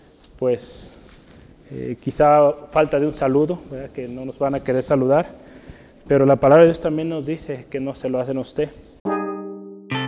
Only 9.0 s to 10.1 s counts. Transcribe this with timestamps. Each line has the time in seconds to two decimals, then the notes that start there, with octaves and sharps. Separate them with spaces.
9.05 G3 D#4 G#4
9.91 C3 A4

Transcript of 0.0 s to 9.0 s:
pues eh, quizá falta de un saludo, que no nos van a querer saludar, pero la palabra de Dios también nos dice que no se lo hacen a usted,